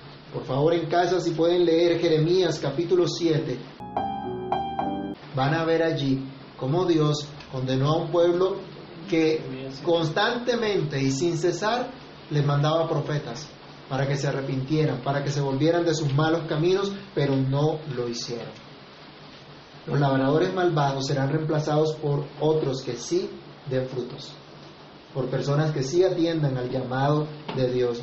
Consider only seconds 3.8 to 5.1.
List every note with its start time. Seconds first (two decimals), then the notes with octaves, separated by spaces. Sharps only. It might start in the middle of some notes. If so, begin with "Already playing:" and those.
Already playing: C#2 B2 F#3 G#5
3.97 C#2 G5
4.24 B2 F#3
4.51 D#2 G5
4.79 D#3 G3 B3 D4 G5